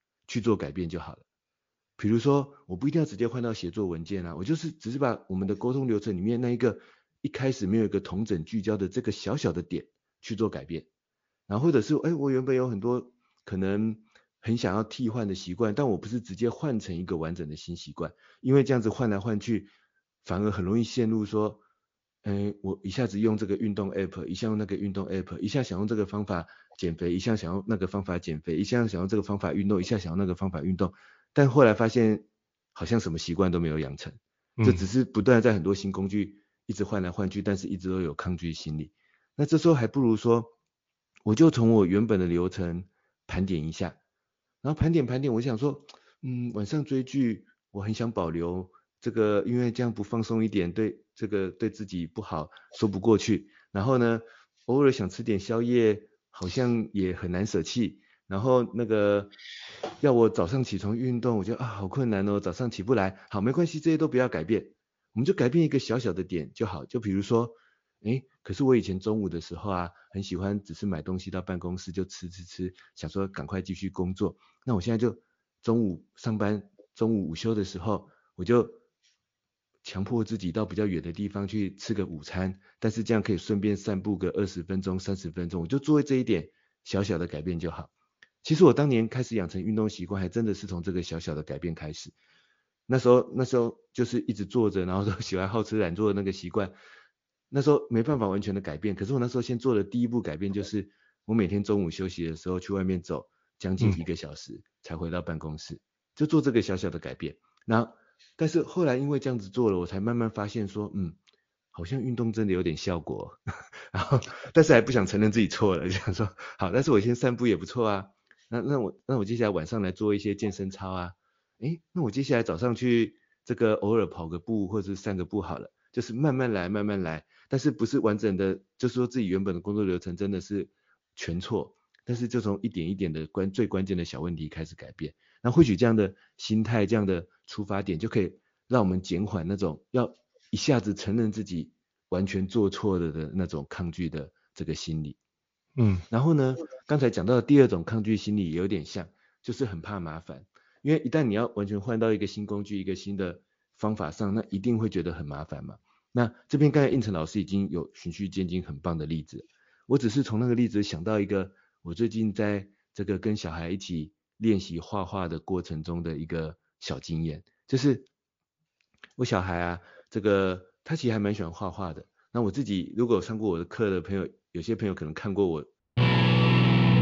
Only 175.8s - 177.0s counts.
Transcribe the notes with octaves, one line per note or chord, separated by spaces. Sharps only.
B1 E3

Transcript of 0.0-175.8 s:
去做改变就好了。比如说，我不一定要直接换到协作文件啊，我就是只是把我们的沟通流程里面那一个一开始没有一个统整聚焦的这个小小的点去做改变。然后或者是，哎，我原本有很多可能很想要替换的习惯，但我不是直接换成一个完整的新习惯，因为这样子换来换去。反而很容易陷入说，哎，我一下子用这个运动 app，一下用那个运动 app，一下想用这个方法 减肥，一下想用那个方法减肥，一下想用这个方法运动，一下想用那个方法运动，但后来发现好像什么习惯都没有养成，这只是不断在很多新工具一直换来换去，但是一直都有抗拒心理。那这时候还不如说，我就从我原本的流程盘点一下，然后盘点盘点，我想说，嗯，晚上追剧，我很想保留。这个因为这样不放松一点，对这个对自己不好，说不过去。然后呢，偶尔想吃点宵夜，好像也很难舍弃。然后那个要我早上起床运动，我觉得啊好困难哦，早上起不来。好，没关系，这些都不要改变，我们就改变一个小小的点就好。就比如说，诶，可是我以前中午的时候啊，很喜欢只是买东西到办公室就吃吃吃，想说赶快继续工作。那我现在就中午上班，中午午休的时候，我就强迫自己到比较远的地方去吃个午餐，但是这样可以顺便散步个二十分钟、三十分钟，我就做这一点小小的改变就好。其实我当年开始养成运动习惯，还真的是从这个小小的改变开始。那时候那时候就是一直坐着，然后都 喜欢好吃懒做的那个习惯，那时候没办法完全的改变。可是我那时候先做的第一步改变，就是我每天中午休息的时候去外面走将近一个小时，才回到办公室，就做这个小小的改变。然后但是后来因为这样子做了，我才慢慢发现说，嗯，好像运动真的有点效果。然后，但是还不想承认自己错了，就 想说，好，但是我先散步也不错啊。那那我那我接下来晚上来做一些健身操啊。诶，那我接下来早上去这个偶尔跑个步或者散个步好了，就是慢慢来，慢慢来。但是不是完整的，就是说自己原本的工作流程真的是全错。但是就从一点一点的关最关键的小问题开始改变，那或许这样的心态，这样的出发点就可以让我们减缓那种要一下子承认自己完全做错了的那种抗拒的这个心理。嗯，然后呢，刚才讲到的第二种抗拒心理也有点像，就是很怕麻烦，因为一旦你要完全换到一个新工具、一个新的方法上，那一定会觉得很麻烦嘛。那这边刚才应成老师已经有循序渐进很棒的例子，我只是从那个例子想到一个。我最近在这个跟小孩一起练习画画的过程中的一个小经验，就是我小孩啊，这个他其实还蛮喜欢画画的。那我自己如果上过我的课的朋友，有些朋友可能看过我